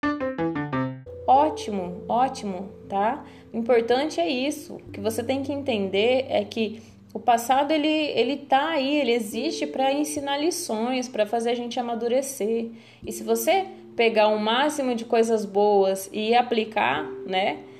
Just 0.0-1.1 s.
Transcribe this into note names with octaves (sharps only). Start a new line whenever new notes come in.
D4
C4
E3
D3
C3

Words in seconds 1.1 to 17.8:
ótimo, ótimo, tá? O importante é isso. O que você tem que entender é que o passado ele ele tá aí, ele existe para ensinar lições, para fazer a gente amadurecer. E se você pegar o máximo de coisas boas e aplicar, né?